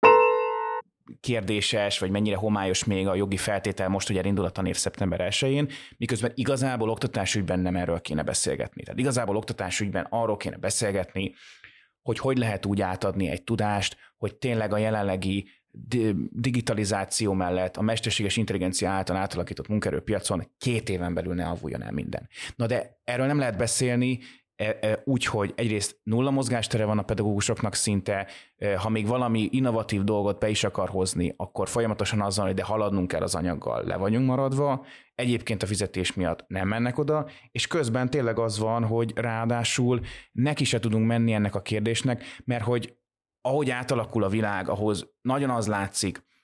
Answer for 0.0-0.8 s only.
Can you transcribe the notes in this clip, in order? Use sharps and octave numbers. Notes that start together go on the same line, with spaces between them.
A4 B4 A#5 C6 E7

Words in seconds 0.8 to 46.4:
kérdéses, vagy mennyire homályos még a jogi feltétel most, hogy elindul a tanév szeptember 1-én, miközben igazából oktatásügyben nem erről kéne beszélgetni. Tehát igazából oktatásügyben arról kéne beszélgetni, hogy hogy lehet úgy átadni egy tudást, hogy tényleg a jelenlegi digitalizáció mellett a mesterséges intelligencia által átalakított munkerőpiacon két éven belül ne avuljon el minden. Na de erről nem lehet beszélni, e, e, úgy, hogy egyrészt nulla mozgástere van a pedagógusoknak szinte, e, ha még valami innovatív dolgot be is akar hozni, akkor folyamatosan azzal, hogy de haladnunk kell az anyaggal, le vagyunk maradva, egyébként a fizetés miatt nem mennek oda, és közben tényleg az van, hogy ráadásul neki se tudunk menni ennek a kérdésnek, mert hogy ahogy átalakul a világ, ahhoz nagyon az látszik,